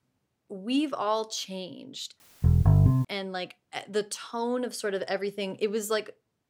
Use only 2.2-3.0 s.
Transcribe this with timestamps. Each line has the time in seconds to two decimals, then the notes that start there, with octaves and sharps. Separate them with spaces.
2.44 E1
2.65 G1
2.86 C3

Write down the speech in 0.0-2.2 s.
we've all changed.